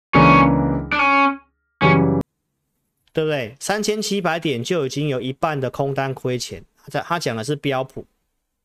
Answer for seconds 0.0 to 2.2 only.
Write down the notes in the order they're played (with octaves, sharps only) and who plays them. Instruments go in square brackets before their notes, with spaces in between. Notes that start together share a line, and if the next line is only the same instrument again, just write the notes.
[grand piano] C#2 C#3 E3 A#3 D4 [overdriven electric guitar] C#4
[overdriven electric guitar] D4
C#4
[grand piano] F#2 C#3 E3 G3 [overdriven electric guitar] C#4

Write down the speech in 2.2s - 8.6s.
对不对？三千七百点就已经有一半的空单亏钱。他他讲的是标普，